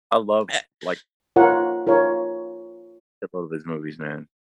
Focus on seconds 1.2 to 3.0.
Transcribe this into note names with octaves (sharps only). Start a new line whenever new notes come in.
F4 A#4 C#5 F#5
F4 A#4 C#5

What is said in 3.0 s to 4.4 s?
several of his movies, man.